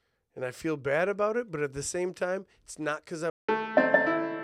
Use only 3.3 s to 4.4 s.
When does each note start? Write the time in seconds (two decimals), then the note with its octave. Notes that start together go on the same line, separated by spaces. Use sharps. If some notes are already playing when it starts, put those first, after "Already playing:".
3.49 A3
3.77 C4 D#5
3.94 D#5
4.06 E4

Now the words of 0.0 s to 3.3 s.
and I feel bad about it, but at the same time, it's not because I